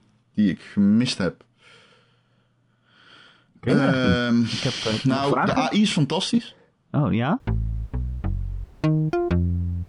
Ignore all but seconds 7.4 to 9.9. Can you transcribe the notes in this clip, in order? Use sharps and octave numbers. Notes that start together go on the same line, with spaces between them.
A1
B1
F#1
D#3
F4
F2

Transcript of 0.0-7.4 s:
die ik gemist heb? Um, ik heb, uh, nou, de AI is fantastisch. Oh ja?